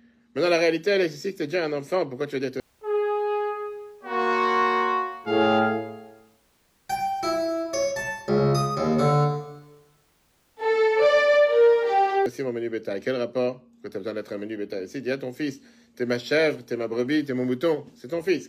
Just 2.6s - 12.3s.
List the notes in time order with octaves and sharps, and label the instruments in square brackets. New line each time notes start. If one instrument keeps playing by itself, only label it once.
[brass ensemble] G#4
[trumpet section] A#3 C#5 C6 [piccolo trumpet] F#4
[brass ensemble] A2 [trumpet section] G#4 [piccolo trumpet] F5
[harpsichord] G5
E4
C#5
A5
C#2
D#6
D#2
D3
[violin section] A4
D5
A#4
G4